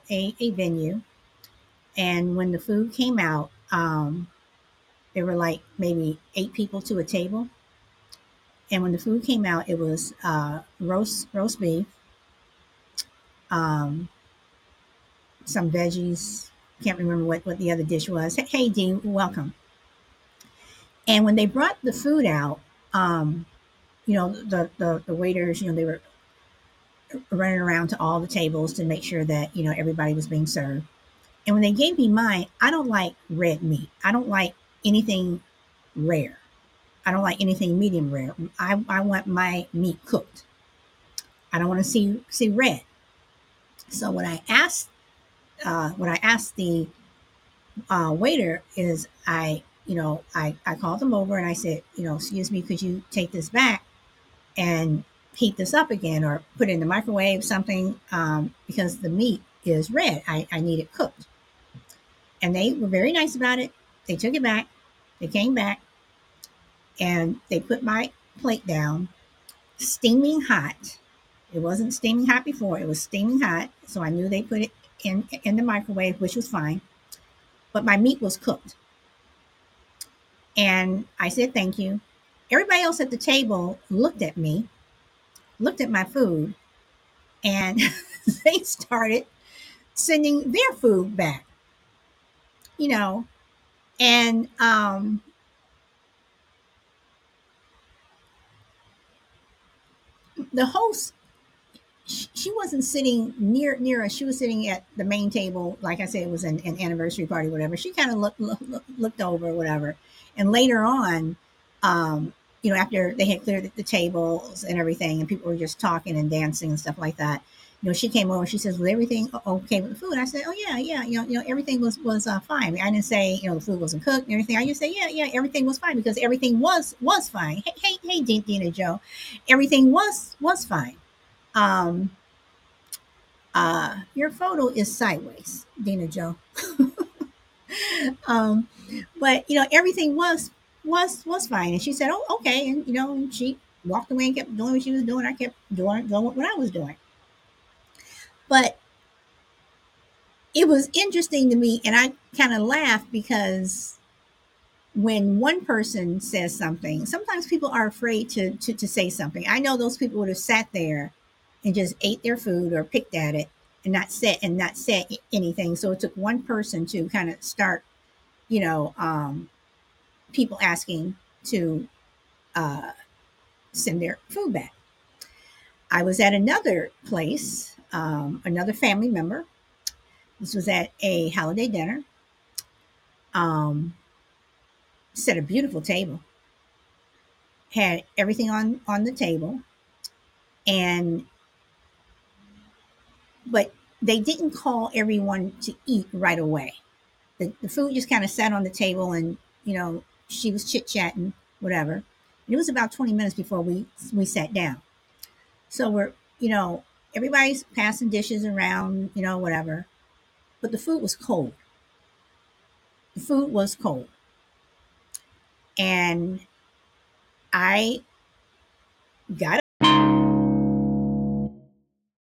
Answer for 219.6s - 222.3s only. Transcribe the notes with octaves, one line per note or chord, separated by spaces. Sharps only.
C#2 D#4 C6